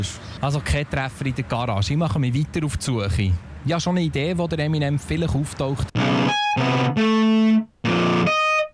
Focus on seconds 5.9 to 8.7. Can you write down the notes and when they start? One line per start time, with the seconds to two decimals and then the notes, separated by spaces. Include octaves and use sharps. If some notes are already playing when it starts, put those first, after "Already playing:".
5.96 B1 C#3
6.29 G#5
6.57 C3 B3
6.97 A3
7.85 F2 A#2
8.27 D#5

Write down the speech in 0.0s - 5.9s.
ist. Also kein Treffer in der Garage. Ich mache mich weiter auf die Suche. Ich habe schon eine Idee, wo der Eminem vielleicht auftaucht